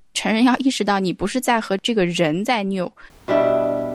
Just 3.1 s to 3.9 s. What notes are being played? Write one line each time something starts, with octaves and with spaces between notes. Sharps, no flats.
B2 G3 D4 E4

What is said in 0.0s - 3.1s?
成人要意识到，你不是在和这个人在拗，